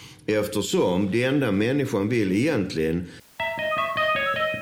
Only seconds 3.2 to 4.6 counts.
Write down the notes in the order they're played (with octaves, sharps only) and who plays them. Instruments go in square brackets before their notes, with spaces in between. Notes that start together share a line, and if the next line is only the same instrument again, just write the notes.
[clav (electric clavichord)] E5 [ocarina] A#5
[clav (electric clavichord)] D#5
[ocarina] D#6
[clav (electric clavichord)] E5 [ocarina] C#6
[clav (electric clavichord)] D#5 [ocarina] D#6
[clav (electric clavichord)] C#5
[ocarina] E6
[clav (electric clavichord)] D#5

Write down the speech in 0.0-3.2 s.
Eftersom det enda människan vill egentligen